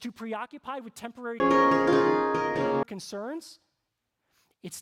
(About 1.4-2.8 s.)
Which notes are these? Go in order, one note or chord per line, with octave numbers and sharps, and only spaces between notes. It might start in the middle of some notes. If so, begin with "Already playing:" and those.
Already playing: F3 C#4 G#4 C#5
A#4 D#5
G#4 C#5
F4
D#4 G#4
A#4 D#5
C#3 A#3 C#4 G#4 C#5